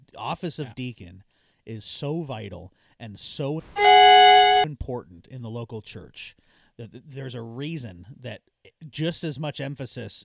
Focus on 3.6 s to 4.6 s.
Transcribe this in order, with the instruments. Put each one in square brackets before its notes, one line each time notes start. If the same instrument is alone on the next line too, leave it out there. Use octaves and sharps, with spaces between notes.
[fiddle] G#4 F#5